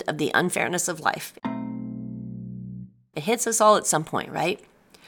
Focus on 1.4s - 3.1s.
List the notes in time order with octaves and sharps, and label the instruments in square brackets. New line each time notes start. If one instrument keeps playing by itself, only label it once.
[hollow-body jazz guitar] B1 A3 C4 A#5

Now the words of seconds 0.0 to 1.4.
of the unfairness of life.